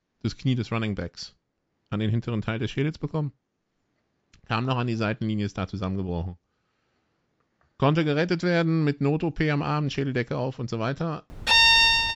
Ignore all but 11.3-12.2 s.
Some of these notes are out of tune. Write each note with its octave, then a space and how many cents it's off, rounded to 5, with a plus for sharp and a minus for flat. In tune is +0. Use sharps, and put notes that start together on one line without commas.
A#5 -35